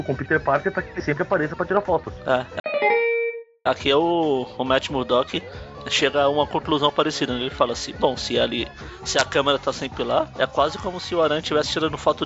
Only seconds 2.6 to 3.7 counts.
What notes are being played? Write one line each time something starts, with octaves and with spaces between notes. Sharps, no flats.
D#5
D5
G#4
A#4